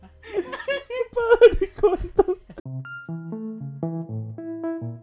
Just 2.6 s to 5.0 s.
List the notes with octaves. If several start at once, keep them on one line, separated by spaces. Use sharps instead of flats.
C3
F6
E3
A3
C#3
E3
A2
E4
E4
A#2